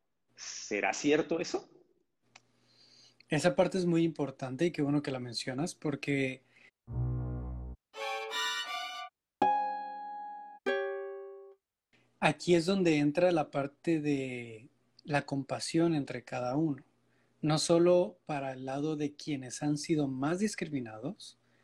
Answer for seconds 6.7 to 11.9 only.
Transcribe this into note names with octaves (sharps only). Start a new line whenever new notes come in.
B1
A4 C#5 G5 G#5
B5 D6 F6 F#6 A6 A#6
F5 F#5 D6
G#5
G4 C#5